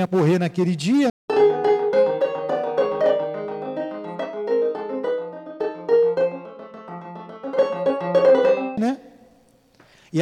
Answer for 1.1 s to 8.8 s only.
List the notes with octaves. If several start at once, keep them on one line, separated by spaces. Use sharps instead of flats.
A4
D#3 G#4
B3
D#3 G#4
D#3
G#3 C5
D#3
D#3 C#5
D#3
B3 D5
D#3
G#3 C#5
D#3
D#5
D#3 D5
D#3
G#3
D#3
C4
D#4
G#3
F3
D#4 E5
G#3
C4 A#4
D#4
G#3 A4
C4
D#4 B4
F3
D#4
D#4
D#4 A4
F3
F3 A#4
F3
F3 C5
C#4
A3
A3
A3
F3
F3
A3
A3
C#4
C5
A3 C#5
F3
C#4 C#5
F3
D#4 C#5
C4 C5
B4
G3 C5
C4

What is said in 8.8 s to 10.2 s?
né? E